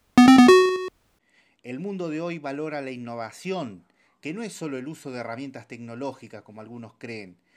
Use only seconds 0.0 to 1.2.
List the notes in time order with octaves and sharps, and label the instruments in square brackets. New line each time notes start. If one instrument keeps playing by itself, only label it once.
[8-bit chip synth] B3
C4
B3
F#4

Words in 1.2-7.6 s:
El mundo de hoy valora la innovación, que no es solo el uso de herramientas tecnológicas como algunos creen,